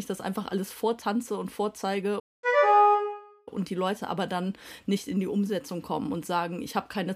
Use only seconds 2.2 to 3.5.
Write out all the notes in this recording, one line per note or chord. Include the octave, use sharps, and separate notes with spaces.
B4
D5
G#4